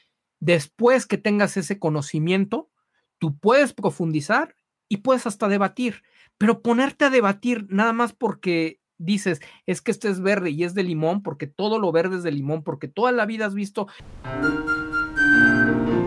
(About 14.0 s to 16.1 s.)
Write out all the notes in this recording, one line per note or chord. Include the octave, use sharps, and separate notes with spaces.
C3
D3
D#3 F6
F6
F6
D3 G6
A#2
C3
D#3
D#3
F3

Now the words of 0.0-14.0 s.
Después que tengas ese conocimiento, tú puedes profundizar y puedes hasta debatir, pero ponerte a debatir nada más porque dices, es que este es verde y es de limón, porque todo lo verde es de limón, porque toda la vida has visto